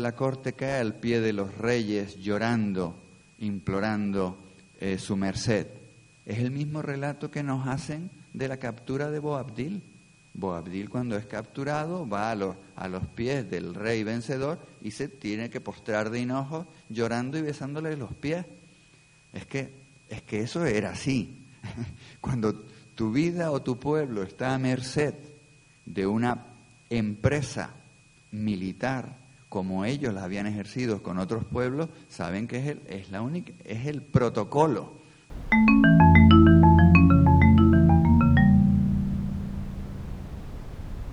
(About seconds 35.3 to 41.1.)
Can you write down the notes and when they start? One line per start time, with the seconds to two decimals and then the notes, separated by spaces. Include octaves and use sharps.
35.52 A3
35.68 C#4
35.84 E3
36.00 F2
36.16 A3
36.31 E4
36.47 E3
36.63 F2
36.79 F3
36.95 C#4
37.10 C#3
37.26 F2
37.42 A3
37.58 E4
37.73 E3
37.89 E2
38.05 A#3
38.21 C#3
38.37 G3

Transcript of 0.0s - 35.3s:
la corte, cae al pie de los reyes llorando, implorando eh, su merced. Es el mismo relato que nos hacen de la captura de Boabdil. Boabdil cuando es capturado va a los, a los pies del rey vencedor y se tiene que postrar de hinojo llorando y besándole los pies. Es que, es que eso era así. Cuando tu vida o tu pueblo está a merced de una empresa militar como ellos la habían ejercido con otros pueblos, saben que es el, es la única, es el protocolo